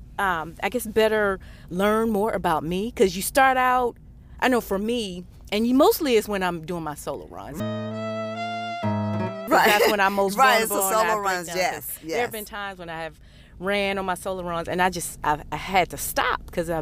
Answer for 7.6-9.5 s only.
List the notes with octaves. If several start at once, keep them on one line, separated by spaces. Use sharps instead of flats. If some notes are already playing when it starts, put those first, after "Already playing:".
Already playing: A2 A3 D#5
E5
F5
G#2 G#3 E5
F3
F#3
G3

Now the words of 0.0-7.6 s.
um, I guess better learn more about me because you start out. I know for me, and you, mostly it's when I'm doing my solo runs.